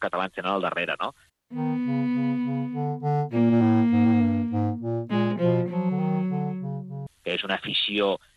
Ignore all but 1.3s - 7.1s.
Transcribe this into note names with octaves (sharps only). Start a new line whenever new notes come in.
D#3 B3
C#3
C#3
C#3
D3
D3
A#2 A#3
A#2
A2
G#2
A2
G#2
G2
G#2
A#2
A#2 G#3
B2 F3
F3 F#3
D3
D#3
D3
C#3
C#3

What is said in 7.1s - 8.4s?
Que és una afició